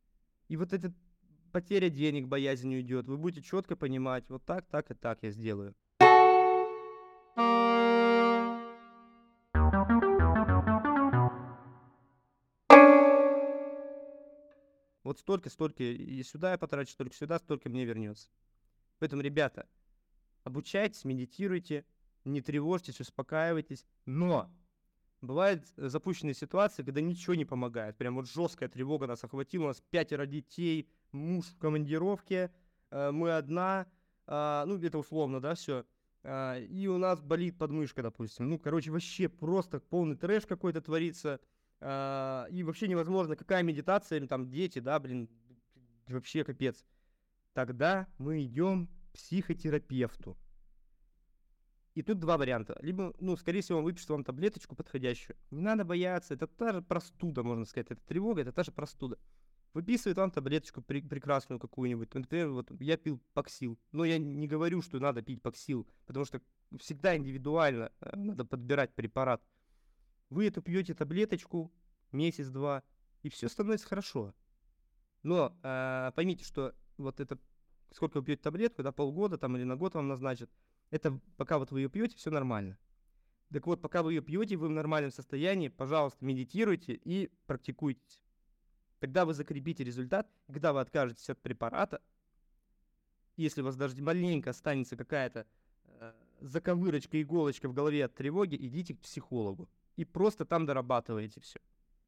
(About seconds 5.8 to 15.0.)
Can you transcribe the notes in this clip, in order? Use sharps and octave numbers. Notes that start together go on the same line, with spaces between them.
F#4 A4
G3 A#3
D#2
G3
A#3
G4
E2
A3
F#2
A3
D4
C#4
B2
C#4 D4